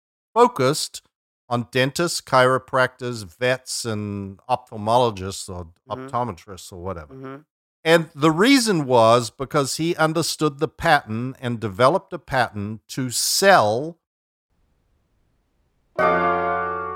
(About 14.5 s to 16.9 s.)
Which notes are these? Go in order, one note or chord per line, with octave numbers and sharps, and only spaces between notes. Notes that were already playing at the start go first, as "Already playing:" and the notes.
F2 C#4 F4 F#4 A4 D#5 F5 D6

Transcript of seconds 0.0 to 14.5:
focused on dentists, chiropractors, vets, and ophthalmologists or Mhm. optometrists or whatever. hmm And the reason was because he understood the pattern and developed a pattern to sell